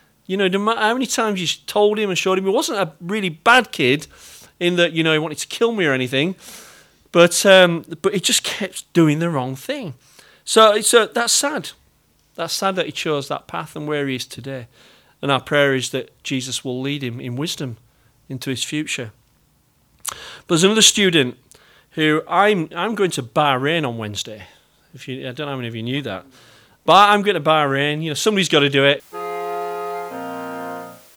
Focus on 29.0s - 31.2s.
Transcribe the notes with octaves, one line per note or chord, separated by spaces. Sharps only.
F3 F4 G#4
A#2 F3 C4 D#5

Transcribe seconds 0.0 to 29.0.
You know, no matter how many times you told him and showed him, he wasn't a really bad kid in that, you know, he wanted to kill me or anything, but, um, but he just kept doing the wrong thing. So, so that's sad. That's sad that he chose that path and where he is today. And our prayer is that Jesus will lead him in wisdom into his future. But there's another student who I'm I'm going to Bahrain on Wednesday. If you, I don't know how many of you knew that, but I'm going to Bahrain. You know, somebody's got to do it.